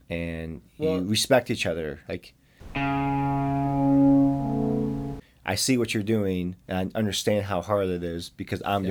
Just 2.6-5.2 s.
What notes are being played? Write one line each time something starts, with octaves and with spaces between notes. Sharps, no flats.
C#3
C#4
A3 B3